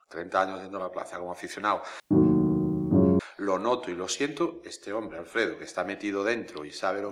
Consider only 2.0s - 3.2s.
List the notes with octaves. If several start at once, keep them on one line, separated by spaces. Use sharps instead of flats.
F1 D#2 D#3 F#3
F#2 C#3 F3 G#3 C#4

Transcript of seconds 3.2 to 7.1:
lo noto y lo siento, este hombre, Alfredo, que está metido dentro y sabe lo